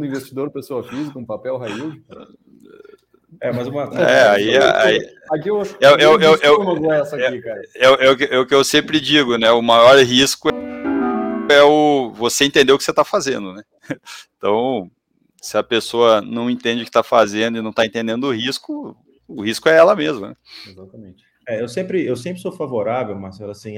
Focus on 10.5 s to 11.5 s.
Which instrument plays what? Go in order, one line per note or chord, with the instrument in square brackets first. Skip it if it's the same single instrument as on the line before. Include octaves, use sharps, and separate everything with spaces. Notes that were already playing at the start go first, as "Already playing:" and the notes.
Already playing: [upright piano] B3 D4
[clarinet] C#4 [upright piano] E4 G4
[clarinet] B3
A3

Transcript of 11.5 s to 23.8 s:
é o você entender o que você está fazendo, né? Então, se a pessoa não entende o que está fazendo e não está entendendo o risco, o risco é ela mesma. Né? Exatamente. É, eu, sempre, eu sempre sou favorável, Marcelo, assim,